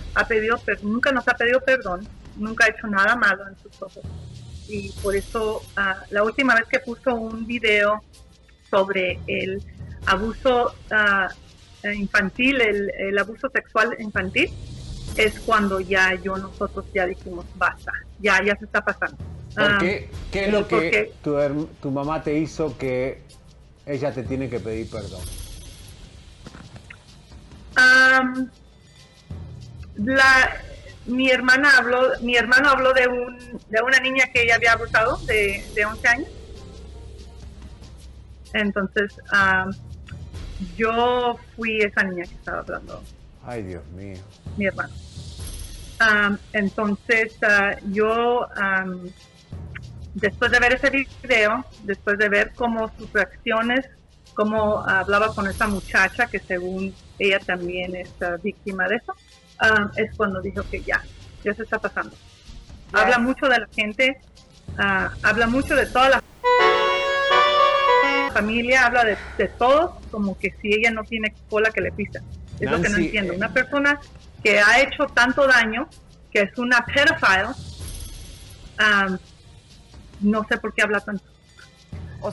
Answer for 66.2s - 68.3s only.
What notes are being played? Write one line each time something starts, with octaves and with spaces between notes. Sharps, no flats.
B4
F#4 A4 C#5
F#4 B4 D5
C#5
C#5
B4
C#4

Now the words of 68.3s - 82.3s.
familia, habla de, de todos, como que si ella no tiene cola que le pisa. Es lo que no entiendo. eh, Una persona que ha hecho tanto daño, que es una pedophile, um, no sé por qué habla tanto. O